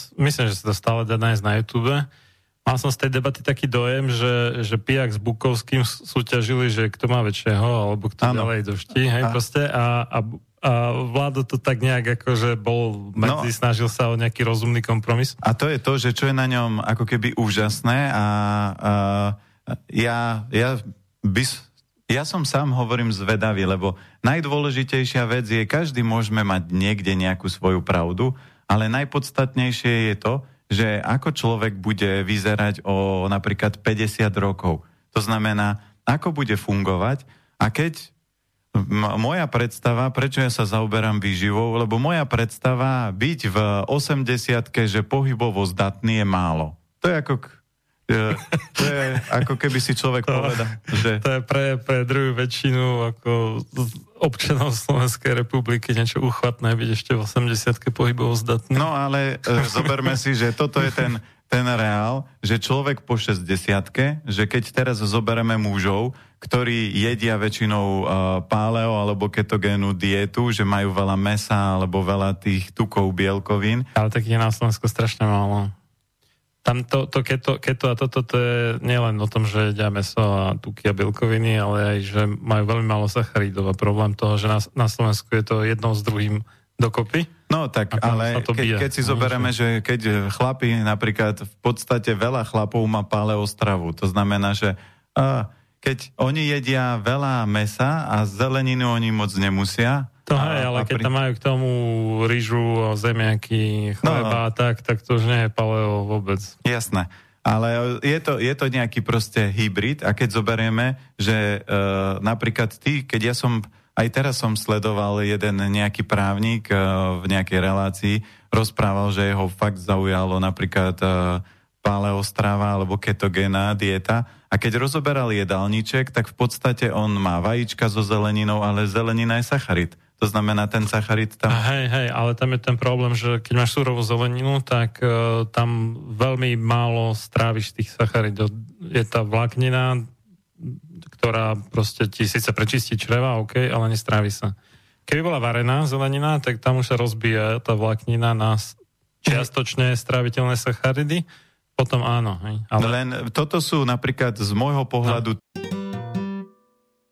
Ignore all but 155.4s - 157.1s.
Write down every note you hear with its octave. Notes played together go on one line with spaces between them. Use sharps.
G4
A#4
G3 B4
A#2
G3